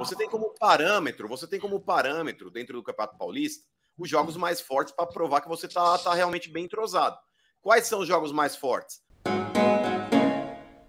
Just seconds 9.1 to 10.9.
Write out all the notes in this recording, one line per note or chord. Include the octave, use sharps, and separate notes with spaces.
G#2 F#3
G#2 F#3 G#3 B3
G#2 F#3
C#3 E3 G#3 A#3 C#4